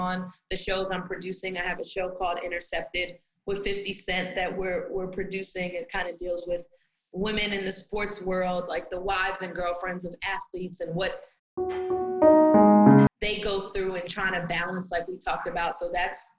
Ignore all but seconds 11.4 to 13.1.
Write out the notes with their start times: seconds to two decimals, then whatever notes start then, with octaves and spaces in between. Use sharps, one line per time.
11.57 F#4
11.90 F#4
12.22 D#4
12.54 G#3
12.86 C#3